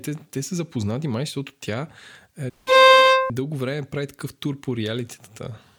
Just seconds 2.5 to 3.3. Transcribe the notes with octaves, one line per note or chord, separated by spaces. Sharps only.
C5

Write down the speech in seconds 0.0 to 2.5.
те, те са запознати май, защото тя е,